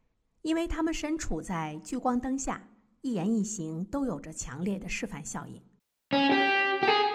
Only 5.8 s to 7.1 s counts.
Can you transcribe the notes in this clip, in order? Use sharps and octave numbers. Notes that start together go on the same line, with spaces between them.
C#4
G4
G4
G#4